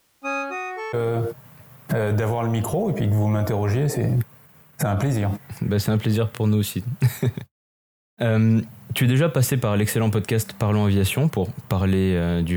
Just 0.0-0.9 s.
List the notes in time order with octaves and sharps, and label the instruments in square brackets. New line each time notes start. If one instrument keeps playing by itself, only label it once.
[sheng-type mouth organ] C#4 D#6
F#4 D#6
A4 C#6